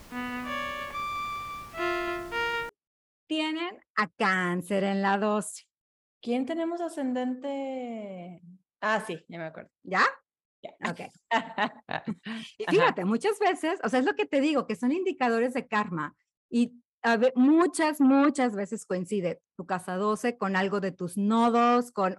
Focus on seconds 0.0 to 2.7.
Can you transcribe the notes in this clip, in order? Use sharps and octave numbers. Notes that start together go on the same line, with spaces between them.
B3
C#5 D5
D6
F4 E5
A#4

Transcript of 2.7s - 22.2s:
Tienen a cáncer en la 12. ¿Quién tenemos ascendente? Ah, sí, ya me acuerdo. ¿Ya? Ya. Ok. Y fíjate, muchas veces, o sea, es lo que te digo, que son indicadores de karma. Y a muchas, muchas veces coincide tu casa 12 con algo de tus nodos, con,